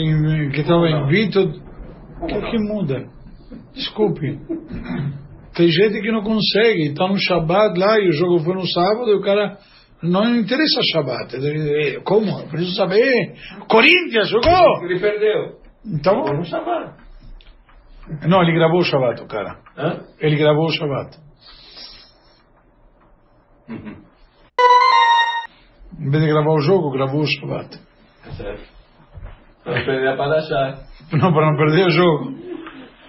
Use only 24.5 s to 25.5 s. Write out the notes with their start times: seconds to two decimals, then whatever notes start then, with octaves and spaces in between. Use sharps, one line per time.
24.59 B4
24.70 B5
24.81 C6
24.92 A#5